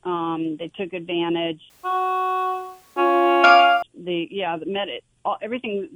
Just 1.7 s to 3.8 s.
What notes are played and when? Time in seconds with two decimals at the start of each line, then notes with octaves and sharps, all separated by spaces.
1.85 F#4
2.97 C#4 F4
3.44 F5 D6